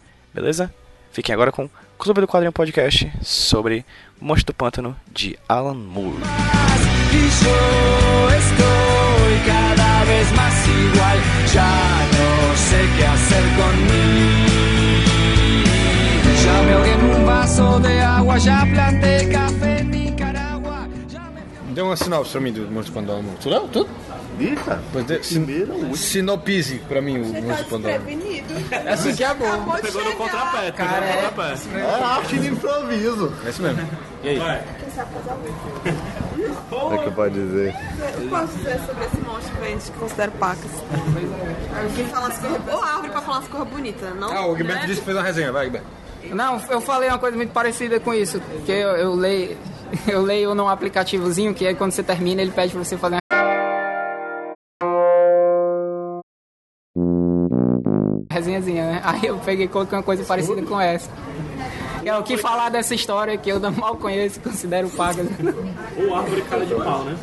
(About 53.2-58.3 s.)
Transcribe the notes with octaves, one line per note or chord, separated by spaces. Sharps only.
D#3 G3 F4 F5
F3
F2
B1
G#1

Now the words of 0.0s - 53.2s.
Beleza? Fiquem agora com Clube do Quadrinho Podcast sobre Monstro do Pântano de Alan Moore. Cada vez igual. Ya me ahogué en un vaso de agua, ya planté café en Nicaragua. Ya me... Dê uma sinopse pra mim do Monstro Pandora. Tu leu tudo? Ih, cara. Pois dê, sin, sinopse pra mim o Monstro Pandora. desprevenido. Assim que é bom. Acabou de Pegou no chegar. contrapé, pegou Cara, no é- contrapé. É arte de improviso. É isso mesmo. Quem sabe fazer algum. É que pode dizer. O que eu posso dizer sobre esse monstro que a gente considera pacas? Alguém fala as coisas. Ou árvore pra falar as coisas bonitas, não? Ah, o Gilberto né? disse que fez uma resenha, vai, Gilberto. Não, eu falei uma coisa muito parecida com isso, que eu, eu leio. Eu leio num aplicativozinho que aí quando você termina ele pede pra você fazer uma